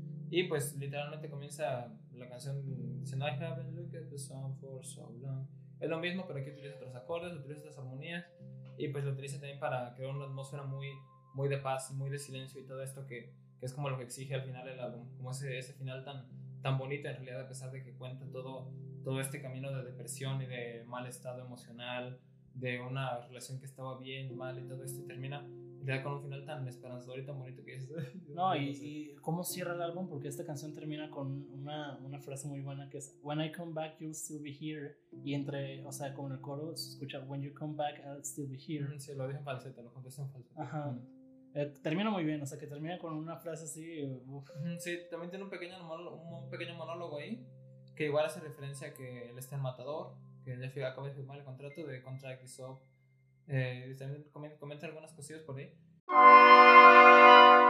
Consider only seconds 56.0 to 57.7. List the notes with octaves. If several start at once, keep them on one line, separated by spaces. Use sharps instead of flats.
B3 D4 F4 C6
B5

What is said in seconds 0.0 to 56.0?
Y pues literalmente comienza la canción diciendo I haven't looked at the sun for so long. Es lo mismo, pero aquí utiliza otros acordes, utiliza otras armonías y pues lo utiliza también para crear una atmósfera muy muy de paz, muy de silencio y todo esto que, que es como lo que exige al final el álbum, como ese, ese final tan, tan bonito en realidad a pesar de que cuenta todo, todo este camino de depresión y de mal estado emocional, de una relación que estaba bien, mal y todo esto y termina ya con un final tan esperanzador y tan bonito que es. No, y, y, cómo cierra el álbum, porque esta canción termina con una, una, frase muy buena que es When I come back, you'll still be here. Y entre, o sea, como en el coro se escucha When you come back, I'll still be here. Sí, lo dije en falsete, lo contesté en falsete. Ajá. Eh, termina muy bien, o sea, que termina con una frase así. Sí, también tiene un pequeño, monólogo, un pequeño monólogo ahí, que igual hace referencia a que él está en Matador, que ya acaba de firmar el contrato de Contract Up. Eh, también comenta algunas cosillas por ahí.